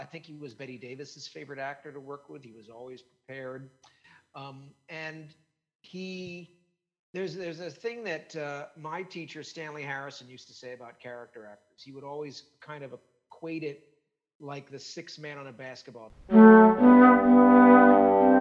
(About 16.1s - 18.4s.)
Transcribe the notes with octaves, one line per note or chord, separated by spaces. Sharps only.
F#3 A3
G2 B3
B3
C4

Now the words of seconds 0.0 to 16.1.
I think he was Bette Davis's favorite actor to work with. He was always prepared, um, and he. There's there's a thing that uh, my teacher Stanley Harrison used to say about character actors. He would always kind of equate it like the six man on a basketball